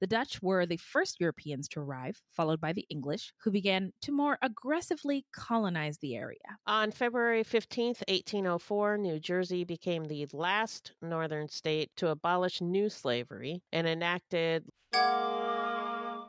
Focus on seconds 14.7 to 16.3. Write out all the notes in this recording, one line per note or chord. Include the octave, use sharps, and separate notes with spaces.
G#3 A#3 F#5 D6 G#6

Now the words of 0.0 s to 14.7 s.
The Dutch were the first Europeans to arrive, followed by the English, who began to more aggressively colonize the area. On February 15th, 1804, New Jersey became the last northern state to abolish new slavery and enacted